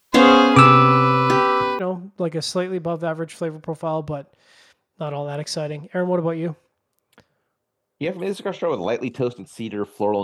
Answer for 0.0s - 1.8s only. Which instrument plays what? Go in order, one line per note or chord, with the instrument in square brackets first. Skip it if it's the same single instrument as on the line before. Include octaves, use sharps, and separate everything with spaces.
[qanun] B3 C#4 F5 [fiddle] G#4 C5
[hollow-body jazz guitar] C3 [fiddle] B4 [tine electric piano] D6 E6
[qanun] G4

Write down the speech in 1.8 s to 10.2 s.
know, like a slightly above average flavor profile, but not all that exciting. Aaron, what about you? Yeah, for me, this started with lightly toasted cedar, floral